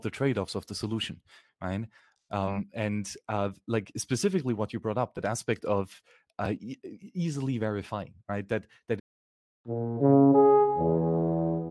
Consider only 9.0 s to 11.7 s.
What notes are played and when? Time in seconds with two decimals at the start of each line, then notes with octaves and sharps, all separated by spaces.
9.66 A#2
9.99 C#3
10.33 G#4
10.77 E2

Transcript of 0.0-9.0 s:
the trade offs of the solution, right? Um, and uh, like specifically what you brought up, that aspect of uh, e- easily verifying, right? That that